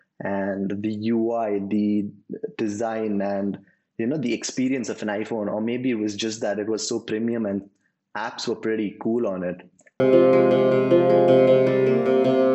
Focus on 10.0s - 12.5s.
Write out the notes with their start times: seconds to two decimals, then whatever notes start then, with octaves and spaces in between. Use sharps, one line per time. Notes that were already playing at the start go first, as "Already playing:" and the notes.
Already playing: C3 G#3
10.13 F3
10.33 G#3
10.51 C3
10.71 C3
10.91 F3
11.10 G#3
11.28 C3
11.47 C3
11.67 G3
11.86 A#3
12.06 C3
12.24 C3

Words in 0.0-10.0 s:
and the UI, the design, and you know the experience of an iPhone, or maybe it was just that it was so premium and apps were pretty cool on it.